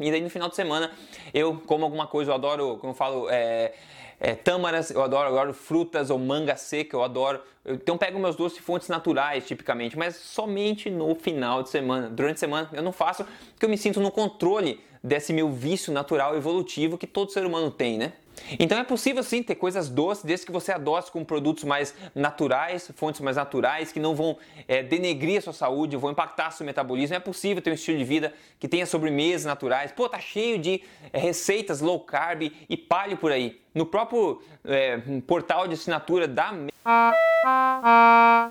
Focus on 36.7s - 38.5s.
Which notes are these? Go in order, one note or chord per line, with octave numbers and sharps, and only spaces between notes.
A#3
E5
C4
A#3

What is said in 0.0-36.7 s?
E daí no final de semana eu como alguma coisa, eu adoro, como eu falo, é, é, tâmaras, eu adoro, eu adoro frutas ou manga seca, eu adoro. Então pego meus doces fontes naturais, tipicamente, mas somente no final de semana. Durante a semana eu não faço, porque eu me sinto no controle desse meu vício natural evolutivo que todo ser humano tem, né? Então é possível sim ter coisas doces, desde que você adoce com produtos mais naturais, fontes mais naturais, que não vão é, denegrir a sua saúde, vão impactar seu metabolismo. É possível ter um estilo de vida que tenha sobremesas naturais. Pô, tá cheio de é, receitas low carb e palio por aí. No próprio é, portal de assinatura da,